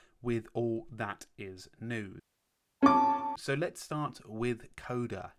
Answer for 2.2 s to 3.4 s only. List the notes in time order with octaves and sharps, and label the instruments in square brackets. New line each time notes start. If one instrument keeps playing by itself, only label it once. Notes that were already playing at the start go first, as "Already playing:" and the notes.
[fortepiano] C#4 D6 [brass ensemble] A5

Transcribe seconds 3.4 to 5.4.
So let's start with Coda.